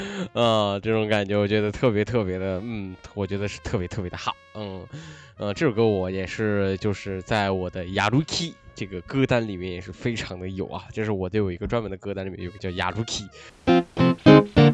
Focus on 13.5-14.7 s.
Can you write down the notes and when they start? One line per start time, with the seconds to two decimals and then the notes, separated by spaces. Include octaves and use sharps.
13.67 F3 C4 F4
13.97 D2 C3 F3 C4
14.26 D2 D3 G#3 C4 D#4
14.57 D3 F3 A#3 D4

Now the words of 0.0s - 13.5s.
啊，这种感觉我觉得特别特别的，嗯，我觉得是特别特别的好，嗯，呃，这首歌我也是就是在我的雅鲁 key 这个歌单里面也是非常的有啊，就是我都有一个专门的歌单里面有个叫雅鲁 key，